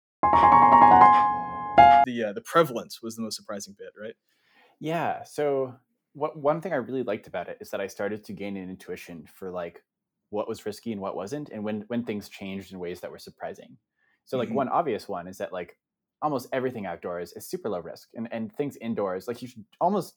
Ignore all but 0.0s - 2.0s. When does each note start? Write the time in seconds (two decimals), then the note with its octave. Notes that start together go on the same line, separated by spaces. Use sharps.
0.23 G#5 C6
0.33 A#5 C#6
0.43 G#5 C6
0.52 A#5 C#6
0.62 G#5 C6
0.72 A#5 C#6
0.81 G#5 C6
0.91 F#5 A#5
1.01 G#5 C6
1.78 F5 G#5